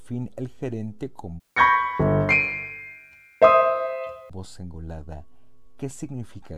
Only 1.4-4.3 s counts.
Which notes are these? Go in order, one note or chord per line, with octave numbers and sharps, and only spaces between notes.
B5 C#6 G6 G#6 A#6 C#7
G1
C7 D7 D#7
C5 E5 C6 D#6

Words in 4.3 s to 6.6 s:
voz engolada, ¿qué significa